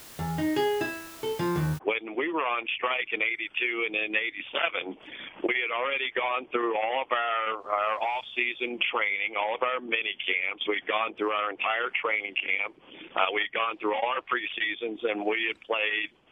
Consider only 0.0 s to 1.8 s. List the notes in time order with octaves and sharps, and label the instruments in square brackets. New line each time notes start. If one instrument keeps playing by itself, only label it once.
[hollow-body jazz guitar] E2
D#4
G#4
E4
A4
F3
D#2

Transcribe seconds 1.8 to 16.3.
When we were on strike in 82 and in 87, we had already gone through all of our, our off-season training, all of our mini camps. We'd gone through our entire training camp. Uh, we'd gone through all our preseasons, and we had played